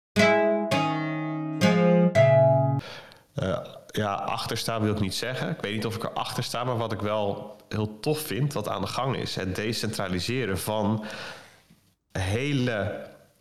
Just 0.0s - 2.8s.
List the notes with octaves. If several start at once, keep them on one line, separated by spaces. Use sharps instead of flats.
G#3 E4
D#3 C#4
F3 G#3
A#2 C#3 E5